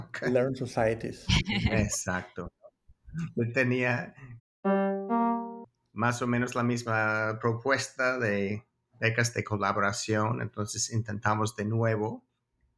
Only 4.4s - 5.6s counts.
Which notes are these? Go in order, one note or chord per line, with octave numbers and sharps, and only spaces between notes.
G3
A#3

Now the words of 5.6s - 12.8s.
más o menos la misma propuesta de becas de colaboración, entonces intentamos de nuevo